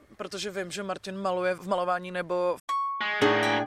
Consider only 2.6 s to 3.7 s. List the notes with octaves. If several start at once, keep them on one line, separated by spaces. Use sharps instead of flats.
C#6
G#3
A2 A#3 D4 D#4 F#4 G#4
G5 G#5